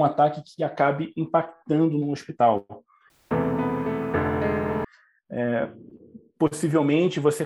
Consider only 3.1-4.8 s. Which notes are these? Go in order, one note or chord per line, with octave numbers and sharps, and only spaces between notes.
E1 E2 C3 E3 A3
B3
A3
F1 F2 D3 A3
G#3
A3